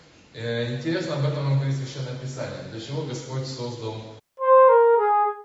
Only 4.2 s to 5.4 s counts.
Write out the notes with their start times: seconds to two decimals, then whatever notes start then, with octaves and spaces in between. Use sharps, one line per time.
4.40 C5
4.69 A#4
4.97 G#4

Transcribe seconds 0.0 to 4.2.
Э, интересно об этом нам говорит Священное Писание. Для чего Господь создал